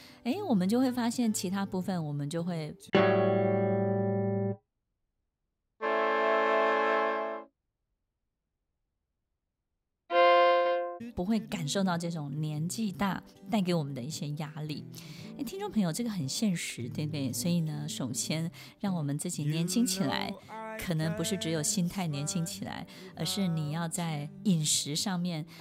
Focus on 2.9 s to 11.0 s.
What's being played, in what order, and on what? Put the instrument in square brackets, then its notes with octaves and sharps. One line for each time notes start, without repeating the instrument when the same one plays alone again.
[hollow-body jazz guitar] A2 F#3 G3
[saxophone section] A3 C#4 E4 C5 D5 E5
[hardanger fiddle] F4 C5